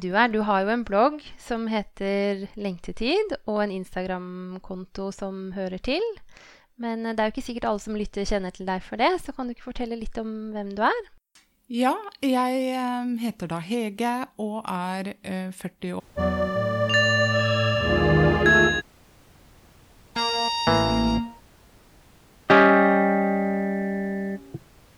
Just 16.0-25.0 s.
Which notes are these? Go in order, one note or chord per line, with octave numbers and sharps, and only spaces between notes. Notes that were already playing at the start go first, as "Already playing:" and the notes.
E2 F#3 D5
A2
A6 F7
E6 G#6
B1 E2 D#3 G#3 F4 G#4
A3 E6 G#6
A#3 A#5
A1 E3 A#3
G3 C#4 G4 D#5